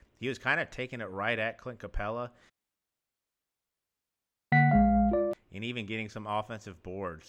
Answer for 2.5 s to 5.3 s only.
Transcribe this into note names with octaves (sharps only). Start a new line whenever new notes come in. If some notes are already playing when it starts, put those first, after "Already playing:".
D3 A#3 F#5 B6
A#1 G#3 F5
F4 D5